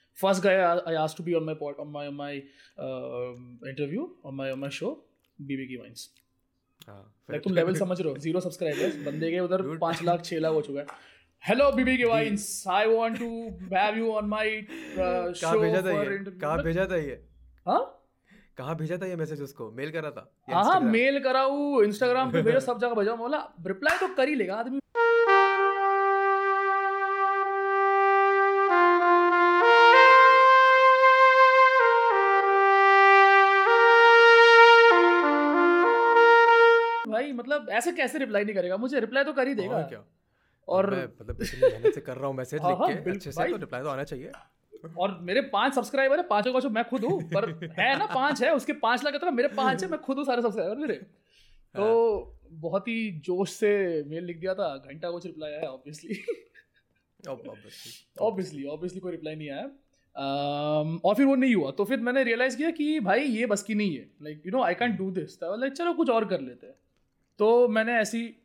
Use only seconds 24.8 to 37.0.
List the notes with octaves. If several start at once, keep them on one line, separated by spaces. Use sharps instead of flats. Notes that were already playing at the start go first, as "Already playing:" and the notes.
A#4
G4
G4
G4
F4
F4
F4
A#4
C5
A#4
G4
G4
A#4
F4
D4
F4
A#4
A#4
A#4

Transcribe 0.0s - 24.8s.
First guy I asked to be on my pod on my my interview on on my show BB की Vines हाँ like तुम level समझ रहे हो। ज़ीरो सब्सक्राइबर्स बंदे के उधर पाँच लाख छह लाख हो चुका है। हेलो बीबी के Vines I want to have you on my कहाँ शो भेजा था ये? कहाँ भेजा था ये? हाँ? कहाँ भेजा था ये मैसेज उसको? मेल करा था? हाँ? मेल कराऊ इंस्टाग्राम पे भेजो सब जगह भेजो। बोला रिप्लाई तो कर ही लेगा आदमी